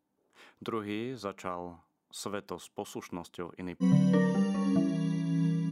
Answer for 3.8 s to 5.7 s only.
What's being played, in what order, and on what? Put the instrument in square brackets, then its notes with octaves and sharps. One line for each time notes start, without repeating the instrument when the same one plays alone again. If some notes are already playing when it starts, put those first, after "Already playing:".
Already playing: [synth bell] F#3 C4 B4
D3
D4 A#4
G3
C#4
E3